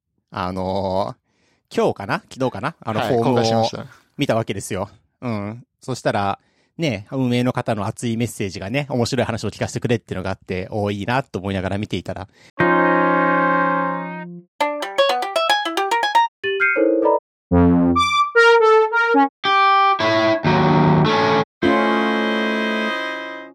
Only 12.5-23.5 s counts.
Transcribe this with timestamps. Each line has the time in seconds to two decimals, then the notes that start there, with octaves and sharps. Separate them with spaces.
12.60 F3 C#4 D#4 C5
14.60 D4
14.82 G3
14.98 C#5
15.09 B3
15.22 G4
15.36 E5
15.49 G#5
15.65 E4
15.77 G4
15.91 A#4
16.03 G#5
16.15 A#5
16.44 G4 A6 D#7 F#7
16.60 F6 G6 C7 C#7 D#7
16.76 D#4 E4 A4 A#4 C5 C#5
17.02 A4 B4 D5 D#5 A#5 B5
17.51 F2
17.95 D6
18.35 A#4
18.60 A4
18.91 A#4
19.14 C#4
19.45 G4
20.00 E4 C#5
20.44 D#2 F#3
21.06 A3 C#4
21.63 A3 C#4 E4 F4 C5 D#5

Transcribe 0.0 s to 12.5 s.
あのー今日かな？昨日かな？あの、はい、フォームを。見たわけですよ。うん。そしたら、ね、運営の方の熱いメッセージがね、面白い話を聞かせてくれっていうのがあって、おーいいなと思いながら見ていたら、